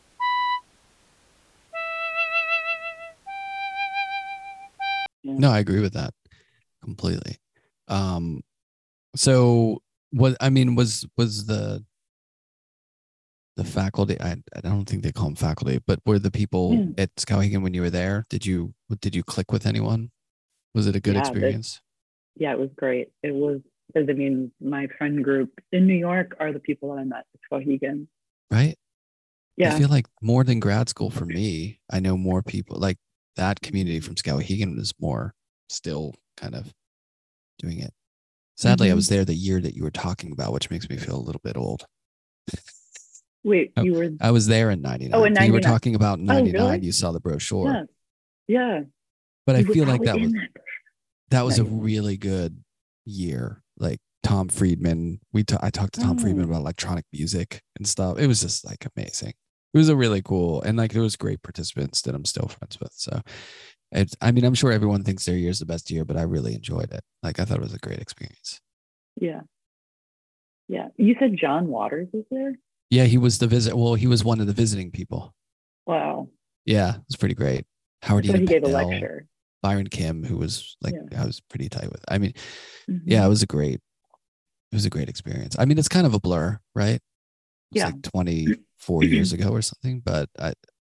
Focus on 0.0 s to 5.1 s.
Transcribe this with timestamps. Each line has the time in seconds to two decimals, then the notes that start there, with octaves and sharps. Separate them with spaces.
0.19 B5
1.73 E5
3.26 G5
4.79 G5